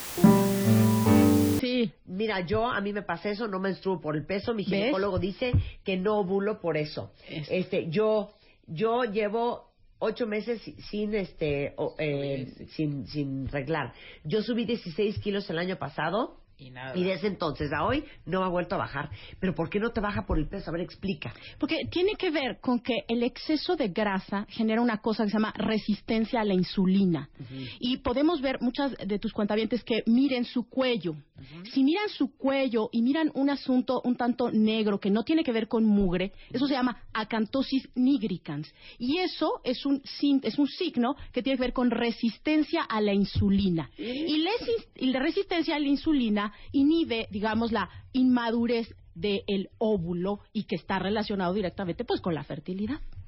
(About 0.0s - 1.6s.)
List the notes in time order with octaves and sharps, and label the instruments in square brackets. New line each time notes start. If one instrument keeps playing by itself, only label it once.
[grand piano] F3
[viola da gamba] B2 [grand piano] G3
[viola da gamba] A2
[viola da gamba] G2 [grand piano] A3